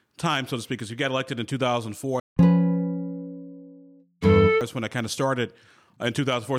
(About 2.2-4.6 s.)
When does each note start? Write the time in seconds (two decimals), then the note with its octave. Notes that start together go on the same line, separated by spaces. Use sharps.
2.39 F3 C#4 B4
4.22 E2 G2 A4